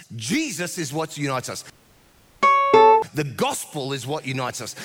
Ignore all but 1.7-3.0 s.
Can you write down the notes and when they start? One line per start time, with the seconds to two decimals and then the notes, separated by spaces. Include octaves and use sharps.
2.43 C#5
2.73 A4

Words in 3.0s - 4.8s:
The gospel is what unites us.